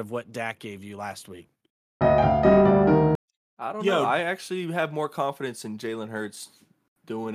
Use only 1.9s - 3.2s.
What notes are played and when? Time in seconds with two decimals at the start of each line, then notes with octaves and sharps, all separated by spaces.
2.01 D2 D#5
2.18 G5
2.23 D2 F5
2.43 G3 D#5
2.65 D2 D5
2.87 D#3 A#4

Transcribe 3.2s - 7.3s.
I don't Yo. know. I actually have more confidence in Jalen Hurts doing